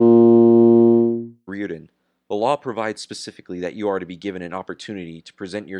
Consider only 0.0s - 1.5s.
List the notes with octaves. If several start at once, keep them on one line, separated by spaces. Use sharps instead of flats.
A#2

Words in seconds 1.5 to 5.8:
Rearden, the law provides specifically that you are to be given an opportunity to present your